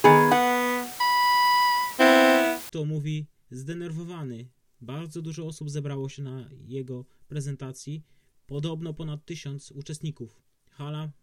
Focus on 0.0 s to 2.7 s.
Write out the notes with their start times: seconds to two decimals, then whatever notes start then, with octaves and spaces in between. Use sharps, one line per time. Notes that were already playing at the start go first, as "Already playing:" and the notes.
0.04 D#3 B3 G#4
0.31 B3 F#5
1.01 B5
2.00 B3 C4 E4